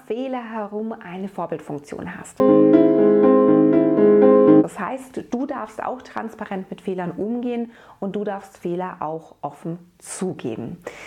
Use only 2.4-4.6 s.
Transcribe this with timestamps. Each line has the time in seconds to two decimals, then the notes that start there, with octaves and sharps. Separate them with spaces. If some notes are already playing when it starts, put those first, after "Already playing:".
Already playing: G#3 C4
2.48 D#3
2.73 E4
2.98 G#3
3.23 C4
3.48 D#3
3.73 E4
3.97 G#3
4.22 C4
4.47 D#3